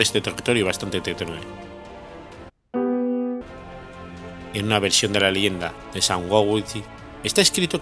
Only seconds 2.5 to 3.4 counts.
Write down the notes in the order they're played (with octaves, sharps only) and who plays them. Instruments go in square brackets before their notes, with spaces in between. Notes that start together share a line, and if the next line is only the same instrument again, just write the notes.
[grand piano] B3 G4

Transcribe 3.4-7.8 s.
En una versión de la leyenda de San Gowitzi está escrito